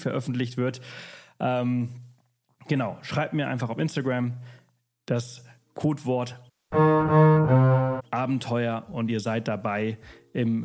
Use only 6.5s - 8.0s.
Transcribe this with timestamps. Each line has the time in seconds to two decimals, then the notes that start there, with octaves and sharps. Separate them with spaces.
6.73 D#3
7.09 D#3
7.46 C3